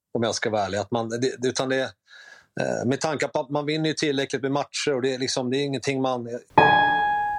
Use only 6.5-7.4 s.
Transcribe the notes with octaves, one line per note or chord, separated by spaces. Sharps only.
G#5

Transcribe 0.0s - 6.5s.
om jag ska vara ärlig. Att man, det, utan det, Eh, med tanke på att man vinner tillräckligt med matcher och det är, liksom, det är ingenting man...